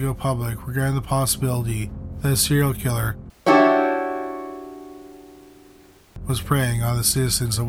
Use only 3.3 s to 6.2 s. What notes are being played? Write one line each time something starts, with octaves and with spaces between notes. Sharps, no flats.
D4 E4 F#4 G4 C#5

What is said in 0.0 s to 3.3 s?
go public regarding the possibility that a serial killer